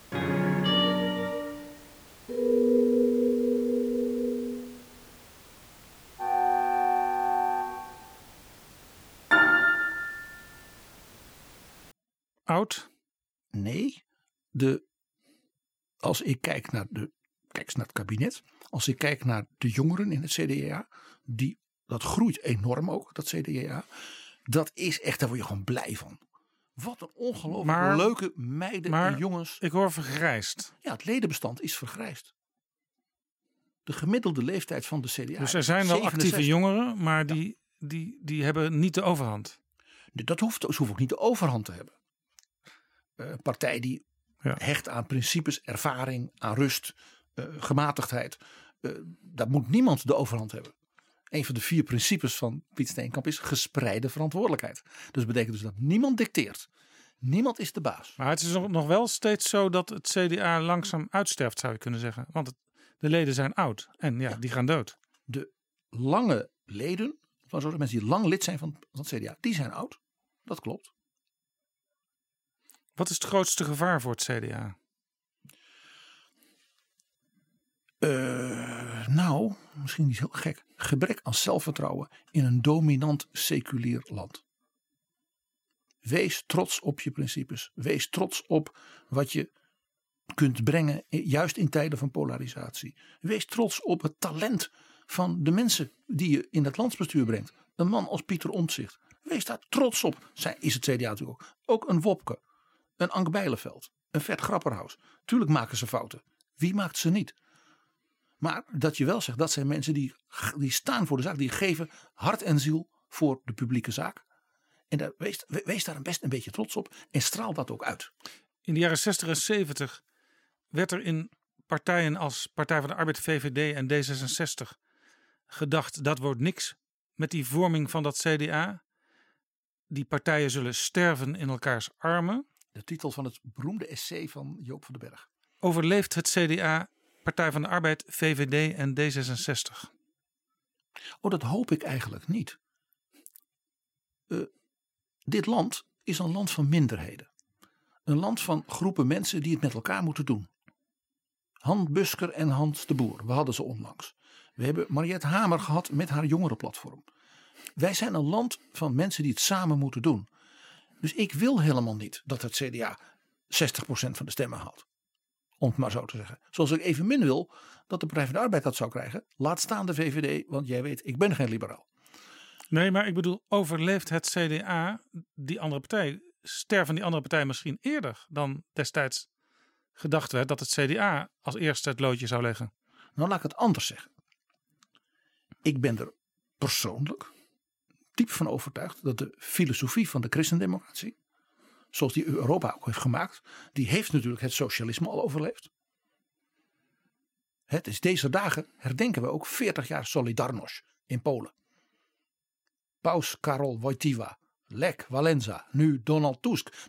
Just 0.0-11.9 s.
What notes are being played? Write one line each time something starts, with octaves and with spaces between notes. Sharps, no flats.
B1 F#2 D3 F3 C#4 G#4
D4 A#4 D5
B3 G#4 A#4 B4
B3 F#4 G5 A5
F6 A6